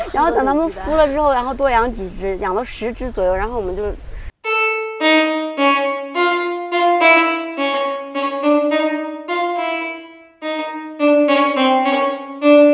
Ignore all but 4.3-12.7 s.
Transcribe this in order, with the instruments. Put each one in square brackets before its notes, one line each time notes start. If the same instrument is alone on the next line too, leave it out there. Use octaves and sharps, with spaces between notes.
[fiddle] A4
D#4
C#4
F4
F4
E4
C#4
C#4
D4
D#4
F4
E4
D#4
D4
C#4
C4
C#4
D4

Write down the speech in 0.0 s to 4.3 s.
然后等它们孵了之后，然后多养几只，养到十只左右，然后我们就